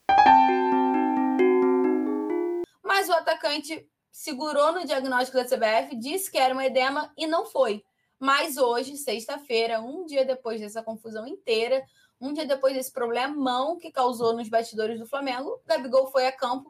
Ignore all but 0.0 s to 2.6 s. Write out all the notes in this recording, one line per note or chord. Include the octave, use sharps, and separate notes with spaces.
G5
G#5
C4 G5 A5
F#4
C4
D#4
C4
F#4
C4
D#4
G#4
F4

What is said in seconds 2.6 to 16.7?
Mas o atacante segurou no diagnóstico da CBF, disse que era um edema e não foi. Mas hoje, sexta-feira, um dia depois dessa confusão inteira, um dia depois desse problemão que causou nos bastidores do Flamengo, Gabigol foi a campo